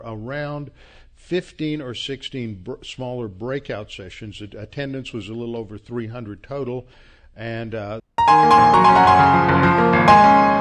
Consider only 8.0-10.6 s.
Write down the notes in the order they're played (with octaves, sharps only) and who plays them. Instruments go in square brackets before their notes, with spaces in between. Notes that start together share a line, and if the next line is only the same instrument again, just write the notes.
[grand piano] A#5
D#3 G#5 C6
A#3
G#5 C6
A#1
F#3 A#5 C#6
C#4 G#5 C6
F#5 A#5
F#2 G#5 C6
C#3
F3
F#1
F3
A#3
G#1
G#3 G#5 C6
C#4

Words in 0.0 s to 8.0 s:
around 15 or 16 br- smaller breakout sessions. Attendance was a little over 300 total. And uh,